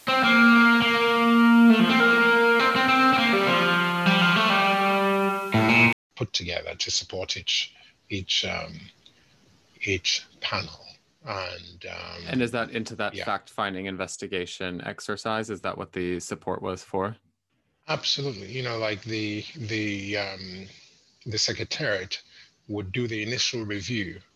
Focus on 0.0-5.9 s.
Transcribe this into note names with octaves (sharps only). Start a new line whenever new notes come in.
C4
A#3
A#3
A3
F3
C4
A#3
C4
C4
C4
C4
A#3
G3
F3
G3
F3
A3
G3
A2
A#2